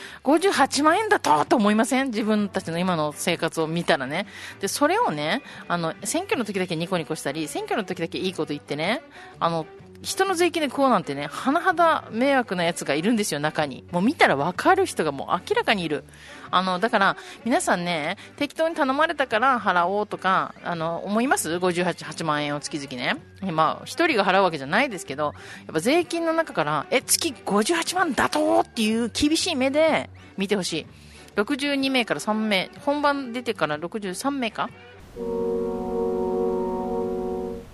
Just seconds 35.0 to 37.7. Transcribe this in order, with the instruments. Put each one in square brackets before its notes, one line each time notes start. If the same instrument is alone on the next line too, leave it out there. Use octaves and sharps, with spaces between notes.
[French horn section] F#3 A#3 B3 F#4 A#4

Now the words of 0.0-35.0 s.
58万円だとと思いません？自分たちの今の生活を見たらねでそれをねあの選挙の時だけニコニコしたり選挙の時だけいいこと言ってねあの人の税金で食おうなんてね、甚だ迷惑なやつがいるんですよ、中に。もう見たらわかる人がもう明らかにいる。あの、だから、皆さんね、適当に頼まれたから払おうとか、あの、思います ?58 8万円を月々ね。まあ、一人が払うわけじゃないですけど、やっぱ税金の中から、え、月58万だとっていう厳しい目で見てほしい。62名から3名、本番出てから63名か